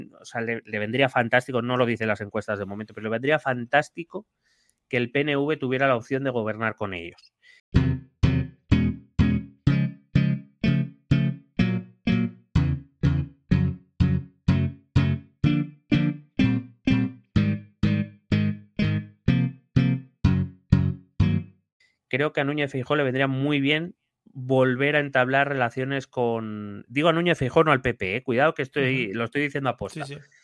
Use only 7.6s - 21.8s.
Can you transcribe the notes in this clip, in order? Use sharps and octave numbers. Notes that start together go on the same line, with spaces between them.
E2 C3 D#3 F#3
E2 C3 D#3 F#3
E2 B2 G#3 C#4
E2 B2 G#3 C#4
C#3 F3 G#3
C#3 F3 G#3
C#3 F3 A3
C#3 F3 A3
A#2 F#3 A#3
A#2 F#3 A#3
E2 C#3 E3
E2 C#3 E3
F2 C#3 F#3
F2 C#3 F#3
F#2 C#3 F#3 A3
F#2 C#3 F#3 A3
D3 F3 A#3 D4
D3 F3 A#3 D4
A#2 G3 C4
A#2 G3 C4
G#2 D#3 G3
G#2 D#3 G3
G#2 D#3 G#3
G#2 D#3 G#3
C3 F3 A#3
C3 F3 A#3
F#2 C#3 F#3
F#2 C#3 F#3
G2 D#3 F#3 A#3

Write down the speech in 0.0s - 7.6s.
o sea, le, vendría fantástico, no lo dicen las encuestas de momento, pero le vendría fantástico que el PNV tuviera la opción de gobernar con ellos.